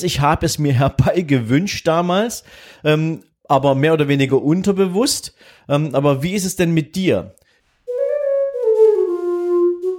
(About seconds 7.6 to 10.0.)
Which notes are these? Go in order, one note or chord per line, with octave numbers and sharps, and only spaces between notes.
B4
C#5
D5
C#5
B4
A4
A4
G#4
F#4
F4
F#4